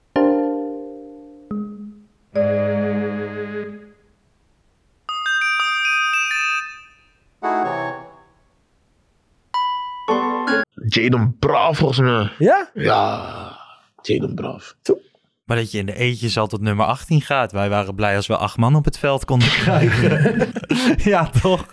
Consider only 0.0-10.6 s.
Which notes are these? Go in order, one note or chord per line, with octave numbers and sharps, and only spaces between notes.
D4 G4 A#4 C5 F5 A5
G#3
G#2 G#3 D5
D#6
G6
D7
D#6
D#7
E7
A6
A3 D#4 E4 F#4 G#4 F#5
C3 E3 C4 C#5 C#6
B5
G3 B3 A4 C6 C#6
A3 C4 C#4 F6 F#6 G#6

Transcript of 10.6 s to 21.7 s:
Jaden Braaf, volgens mij. Ja? Ja, Jaden Braaf. Maar dat je in de eetjes al tot nummer 18 gaat. Wij waren blij als we acht man op het veld konden krijgen. ja, toch?